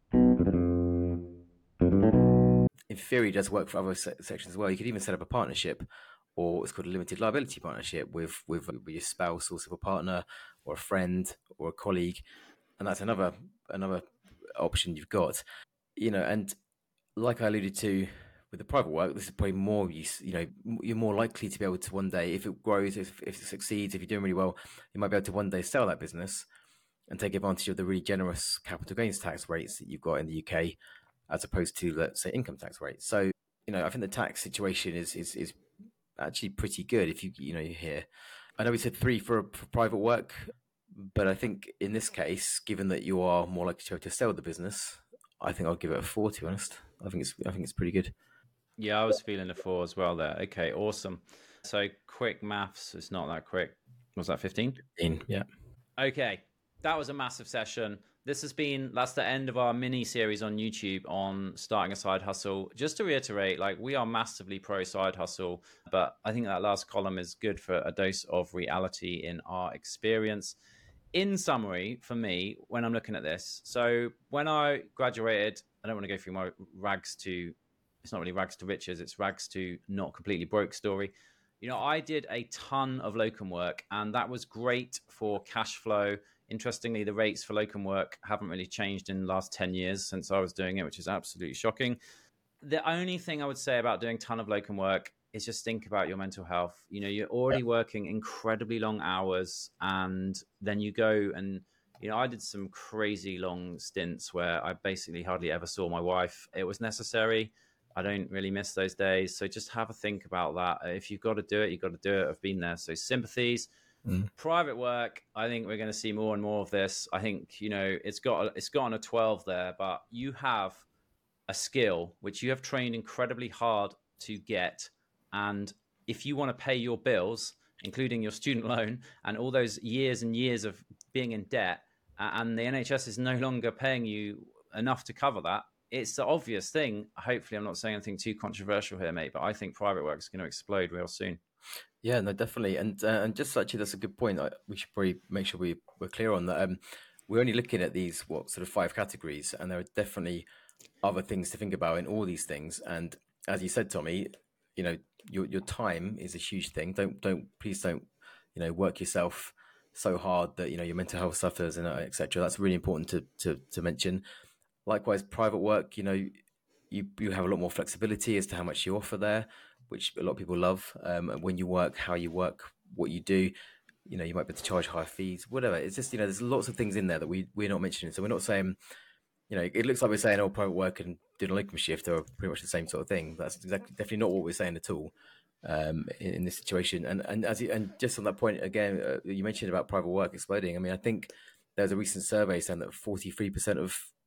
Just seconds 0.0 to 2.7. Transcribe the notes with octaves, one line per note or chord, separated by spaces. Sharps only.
B1 B2
F2
G2
F2
F2
G2
A2
B1 B2